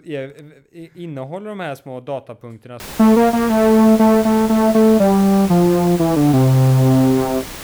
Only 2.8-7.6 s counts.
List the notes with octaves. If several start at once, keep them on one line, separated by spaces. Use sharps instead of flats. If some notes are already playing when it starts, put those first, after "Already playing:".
A3
A#3
A#3
A3
A3
A3
A3
A3
G3
F3
E3
D3
C3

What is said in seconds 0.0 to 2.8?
är, innehåller de här små datapunkterna